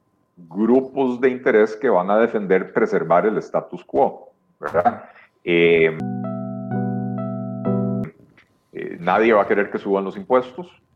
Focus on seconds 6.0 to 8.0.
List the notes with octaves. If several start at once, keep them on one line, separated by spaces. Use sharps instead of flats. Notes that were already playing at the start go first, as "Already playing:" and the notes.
Already playing: B2 G3 B3 F#5
E5
B2 G3 B3 F#5
E5
B2 G3 B3 E5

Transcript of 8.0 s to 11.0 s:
nadie va a querer que suban los impuestos,